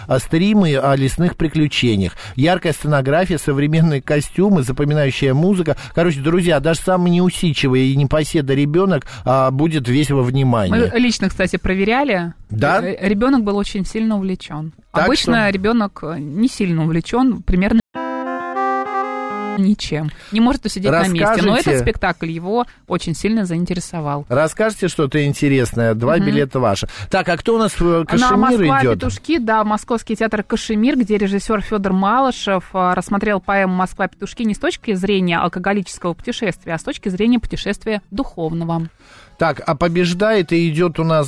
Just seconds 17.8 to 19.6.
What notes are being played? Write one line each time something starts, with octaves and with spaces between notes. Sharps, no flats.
C4 E4
F4
C4
G4
C4 G#4
G4
G#4
G#3